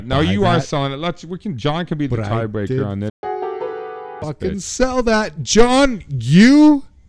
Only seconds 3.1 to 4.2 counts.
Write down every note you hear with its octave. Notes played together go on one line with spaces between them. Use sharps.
F#4 G#4
G4 A4
A4 B4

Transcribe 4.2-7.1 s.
Fucking Bitch. sell that, John. You